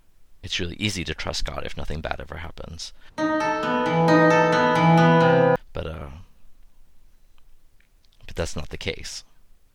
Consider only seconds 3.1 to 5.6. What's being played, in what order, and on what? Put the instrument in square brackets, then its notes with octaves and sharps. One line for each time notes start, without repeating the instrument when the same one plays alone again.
[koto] D#4
A4
B3
E3
D#4
A4
B3
E3
B3
C3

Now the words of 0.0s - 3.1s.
it's really easy to trust God if nothing bad ever happens.